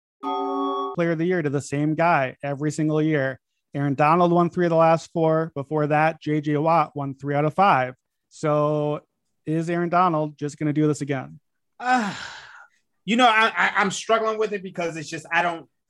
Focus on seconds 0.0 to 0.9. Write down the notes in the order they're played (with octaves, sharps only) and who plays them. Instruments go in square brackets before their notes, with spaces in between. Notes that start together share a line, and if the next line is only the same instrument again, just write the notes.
[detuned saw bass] C#4 [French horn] G4 [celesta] F#5 A5 D#6 [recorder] C#6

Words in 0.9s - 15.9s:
player of the year to the same guy every single year. Aaron Donald won three of the last four. Before that, JJ Watt won three out of five. So is Aaron Donald just going to do this again? Uh, you know, I, I am struggling with it because it's just I don't